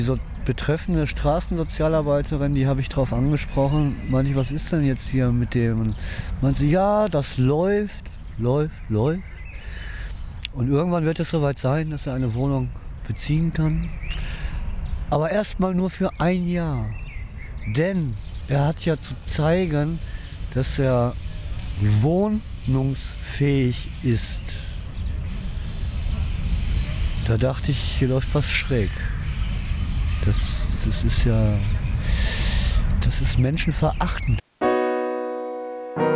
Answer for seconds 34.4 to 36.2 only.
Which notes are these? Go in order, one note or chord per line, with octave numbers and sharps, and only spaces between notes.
B3 D#4 F#4 C#5
D#3 F#3 B3 D#4 A#4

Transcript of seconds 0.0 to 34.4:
die so betreffende Straßensozialarbeiterin, die habe ich darauf angesprochen. Meinte ich, was ist denn jetzt hier mit dem? Und meinte sie, ja, das läuft, läuft, läuft. Und irgendwann wird es soweit sein, dass er eine Wohnung beziehen kann. Aber erstmal nur für ein Jahr. Denn er hat ja zu zeigen, dass er wohnungsfähig ist. Da dachte ich, hier läuft was schräg. Das, das ist ja, das ist menschenverachtend,